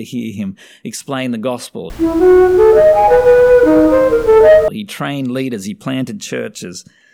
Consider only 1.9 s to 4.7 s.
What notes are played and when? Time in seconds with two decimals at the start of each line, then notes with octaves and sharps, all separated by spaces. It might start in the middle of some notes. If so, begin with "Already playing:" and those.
1.99 E4
2.19 F#4
2.57 A4
2.74 D#5
2.95 G#5
3.09 B4
3.24 B4
3.65 D#4
3.90 C5
4.11 A#4
4.26 A4
4.42 D#5